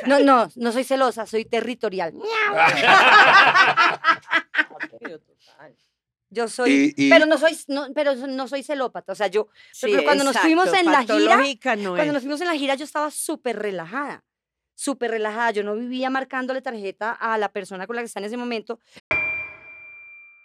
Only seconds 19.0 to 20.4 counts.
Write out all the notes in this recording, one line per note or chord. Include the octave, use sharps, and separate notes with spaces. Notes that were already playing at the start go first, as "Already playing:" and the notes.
D7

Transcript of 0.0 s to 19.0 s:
No, no, no soy celosa, soy territorial. Yo soy... Y- y- Pero no soy, no, pero no soy celópata. O sea, yo... pero cuando nos fuimos en la gira, no Cuando nos fuimos en la gira yo estaba súper relajada, súper relajada. Yo no vivía marcándole tarjeta a la persona con la que está en ese momento,